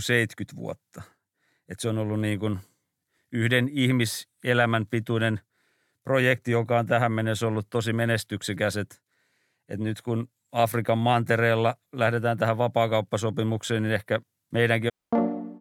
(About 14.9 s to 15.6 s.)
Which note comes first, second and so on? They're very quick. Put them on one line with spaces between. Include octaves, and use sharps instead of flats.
A#3 D4 F#3